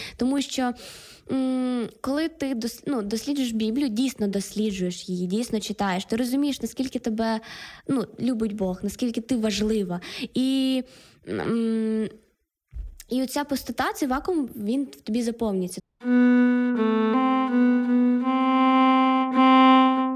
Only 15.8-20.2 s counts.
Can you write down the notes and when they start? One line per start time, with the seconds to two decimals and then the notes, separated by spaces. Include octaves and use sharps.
16.03 B3
16.77 A3
17.13 C4
17.50 B3
17.87 B3
18.24 C4
19.33 C4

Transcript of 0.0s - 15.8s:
Тому що м- коли ти дос, ну, досліджуєш Біблію, дійсно досліджуєш її, дійсно читаєш, ти розумієш, наскільки тебе ну, любить Бог, наскільки ти важлива. І м- і оця пустота, цей вакуум, він в тобі заповнюється.